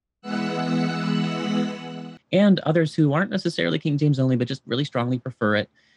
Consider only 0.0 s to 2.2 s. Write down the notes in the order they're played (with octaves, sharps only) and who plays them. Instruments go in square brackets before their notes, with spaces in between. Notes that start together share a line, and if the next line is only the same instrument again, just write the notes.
[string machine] E3 G#3 B3 F#5 E6 F#6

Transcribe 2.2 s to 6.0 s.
and others who aren't necessarily King James only, but just really strongly prefer it,